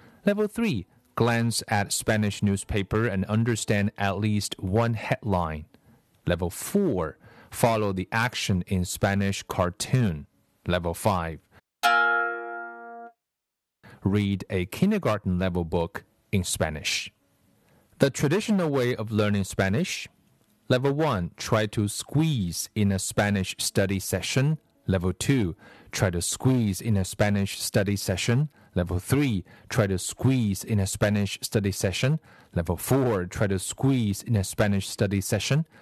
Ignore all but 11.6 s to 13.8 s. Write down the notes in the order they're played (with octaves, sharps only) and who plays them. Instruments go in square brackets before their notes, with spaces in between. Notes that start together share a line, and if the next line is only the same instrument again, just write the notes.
[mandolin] A#3 F4 G#5 E6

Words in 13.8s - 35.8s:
read a kindergarten level book in Spanish. The traditional way of learning Spanish Level 1, try to squeeze in a Spanish study session. Level 2, try to squeeze in a Spanish study session. Level 3, try to squeeze in a Spanish study session. Level 4, try to squeeze in a Spanish study session.